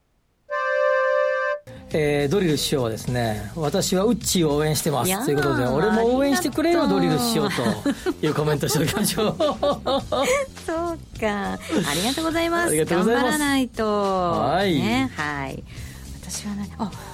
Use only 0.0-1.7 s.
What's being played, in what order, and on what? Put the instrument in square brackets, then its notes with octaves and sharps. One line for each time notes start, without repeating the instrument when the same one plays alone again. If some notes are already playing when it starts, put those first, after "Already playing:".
[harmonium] C5 D5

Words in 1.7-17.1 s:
えードリル師匠はですね私はウッチーを応援してますということで俺も応援してくれよドリル師匠というコメントしておきましょう。そうか。ありがとうございます。頑張らないと。はい。ねはい。私はねあ